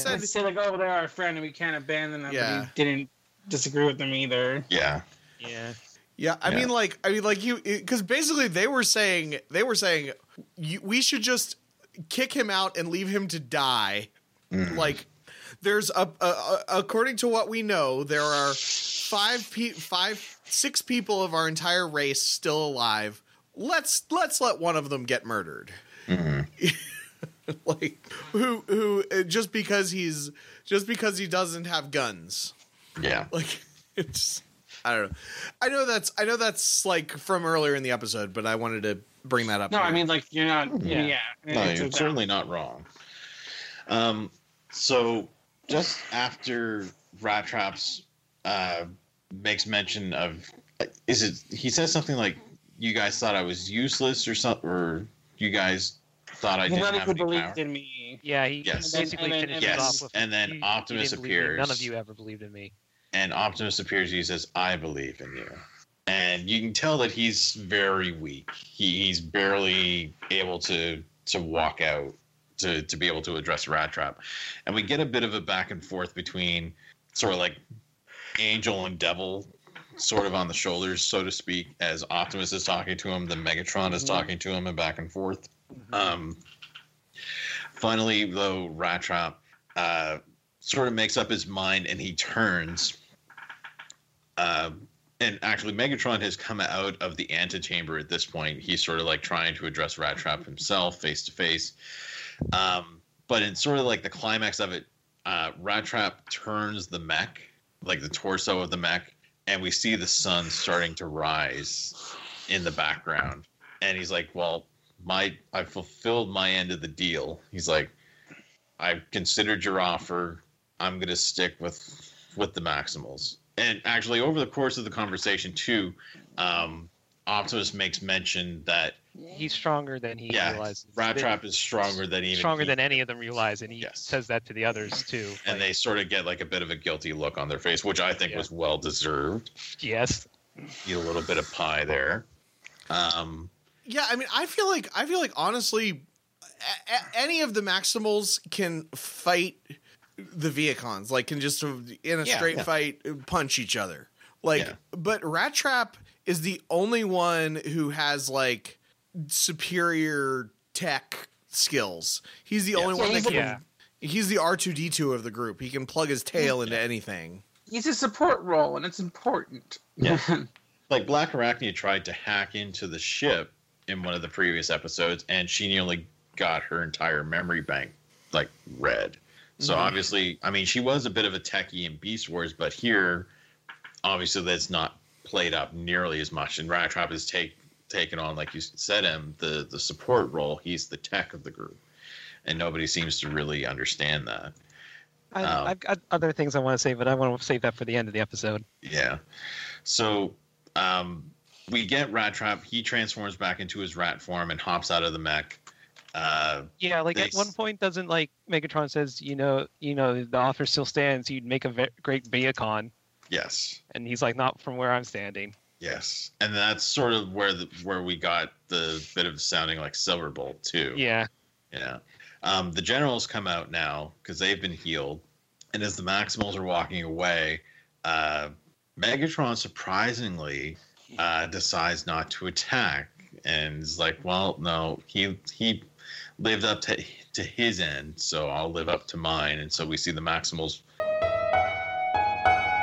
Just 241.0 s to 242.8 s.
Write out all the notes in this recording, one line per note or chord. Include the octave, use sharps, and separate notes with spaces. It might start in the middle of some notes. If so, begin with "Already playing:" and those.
Already playing: D#5
E5
F#5
G#5
F#5